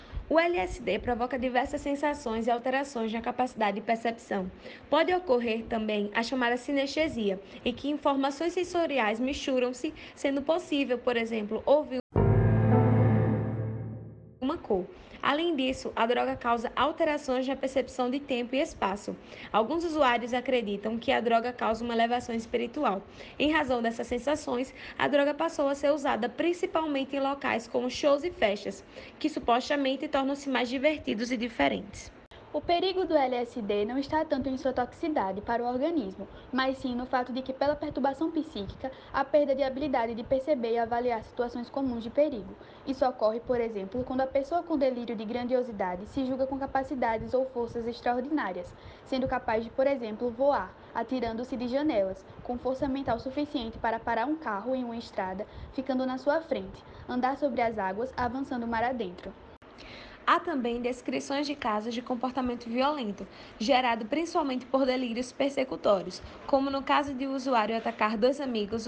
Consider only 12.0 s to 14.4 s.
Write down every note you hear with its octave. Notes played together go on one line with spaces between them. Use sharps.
G1 D2 A2 C3 E3 A#4
B3 A4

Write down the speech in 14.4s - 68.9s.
uma cor. Além disso, a droga causa alterações na percepção de tempo e espaço. Alguns usuários acreditam que a droga causa uma elevação espiritual. Em razão dessas sensações, a droga passou a ser usada principalmente em locais como shows e festas, que supostamente tornam-se mais divertidos e diferentes. O perigo do LSD não está tanto em sua toxicidade para o organismo, mas sim no fato de que, pela perturbação psíquica, há perda de habilidade de perceber e avaliar situações comuns de perigo. Isso ocorre, por exemplo, quando a pessoa com delírio de grandiosidade se julga com capacidades ou forças extraordinárias, sendo capaz de, por exemplo, voar, atirando-se de janelas, com força mental suficiente para parar um carro em uma estrada, ficando na sua frente, andar sobre as águas, avançando mar adentro. Há também descrições de casos de comportamento violento, gerado principalmente por delírios persecutórios, como no caso de o usuário atacar dois amigos